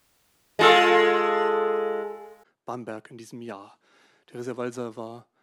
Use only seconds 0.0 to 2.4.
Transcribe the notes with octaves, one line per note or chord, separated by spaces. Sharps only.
G#3 F4 A4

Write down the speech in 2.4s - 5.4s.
Bamberg in diesem Jahr. Theresa Walser war